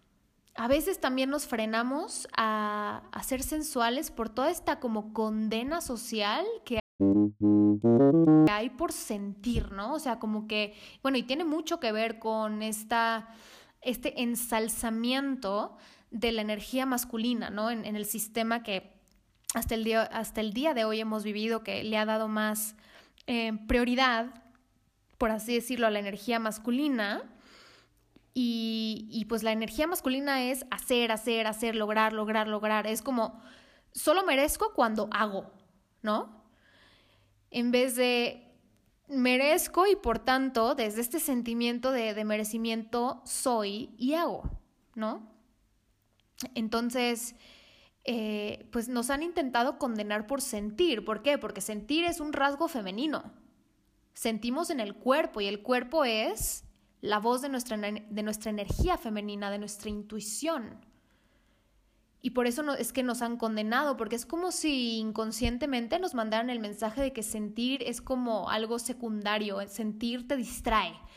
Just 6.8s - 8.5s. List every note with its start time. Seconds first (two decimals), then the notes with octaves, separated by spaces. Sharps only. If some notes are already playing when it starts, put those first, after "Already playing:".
7.01 G2
7.14 G#2
7.42 G#2
7.84 A#2
7.99 C#3
8.13 E3
8.26 D#3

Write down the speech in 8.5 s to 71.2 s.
hay por sentir, ¿no? O sea, como que, bueno, y tiene mucho que ver con esta, este ensalzamiento de la energía masculina, ¿no? En, en el sistema que hasta el, día, hasta el día de hoy hemos vivido, que le ha dado más eh, prioridad, por así decirlo, a la energía masculina. Y, y pues la energía masculina es hacer, hacer, hacer, lograr, lograr, lograr. Es como, solo merezco cuando hago, ¿no? En vez de merezco y por tanto, desde este sentimiento de, de, merecimiento, soy y hago, ¿no? Entonces, eh, pues nos han intentado condenar por sentir. ¿Por qué? Porque sentir es un rasgo femenino. Sentimos en el cuerpo y el cuerpo es la voz de nuestra, de nuestra energía femenina, de nuestra intuición. Y por eso no, es que nos han condenado, porque es como si inconscientemente nos mandaran el mensaje de que sentir es como algo secundario, sentir te distrae,